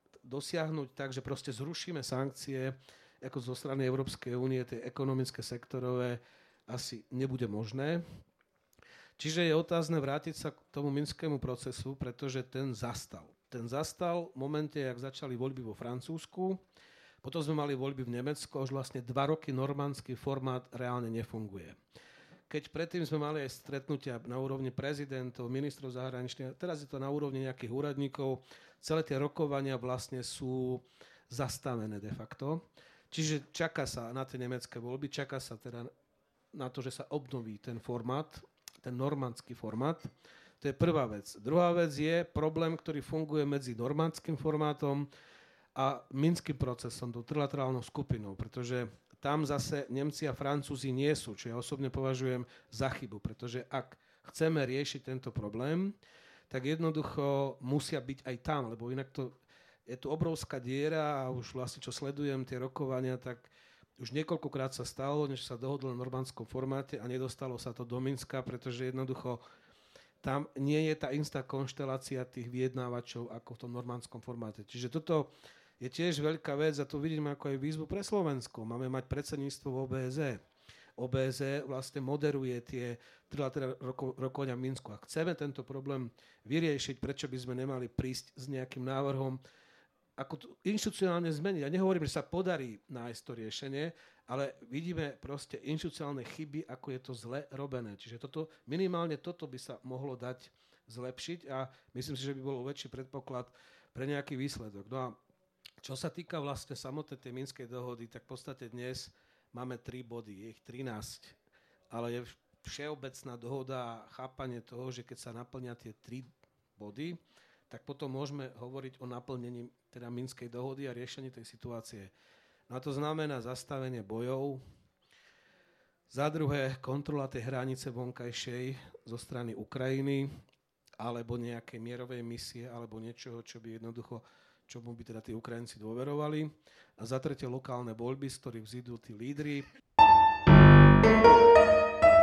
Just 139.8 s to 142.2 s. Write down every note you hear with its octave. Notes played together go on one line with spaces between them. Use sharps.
A5
G1
A3
A#4
D#5
E5